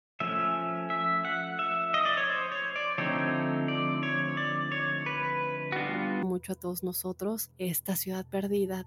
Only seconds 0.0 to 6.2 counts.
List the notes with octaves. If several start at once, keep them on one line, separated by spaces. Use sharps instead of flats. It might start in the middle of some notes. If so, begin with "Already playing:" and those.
F3 A3 C#4 E5
E5
F#5
E5
D#5
D5
C#5
C5
C#5
D5
D3 F3 A3 C4 D#4 C#5
D5
C#5
D5
C#5
B4
F#4
G3 B3 D4 F4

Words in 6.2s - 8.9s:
mucho a todos nosotros, esta ciudad perdida